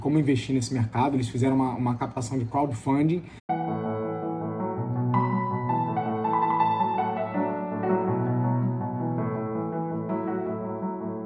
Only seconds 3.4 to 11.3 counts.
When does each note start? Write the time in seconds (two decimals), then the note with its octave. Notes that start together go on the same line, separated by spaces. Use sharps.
3.49 E3 F#5
3.68 A2
3.86 A2
4.05 E3
4.22 E3
4.41 A2
4.60 F#3
4.77 B2
4.96 B2
5.14 F#3 B5
5.32 F#3
5.51 B2
5.69 E3 A5
5.88 A2
5.97 F#5
6.06 A2
6.24 E3 A5
6.33 B5
6.42 E3 A5
6.50 B5
6.60 A2 A5
6.79 F#3 A5
6.94 A5
6.98 A2 F#5
7.16 A2 E5
7.34 F#3 D4
7.52 F#3
7.71 A2
7.83 F#4
7.89 F#3 E4
8.08 B2
8.27 B2
8.44 F#3
8.63 F#3
8.80 B2
9.00 E3
9.18 A2
9.36 A2
9.55 E3
9.72 E3
9.91 A2
10.09 F#3 E4
10.27 A2 F#4
10.46 A2 E4
10.64 F#3
10.82 F#3
11.01 A2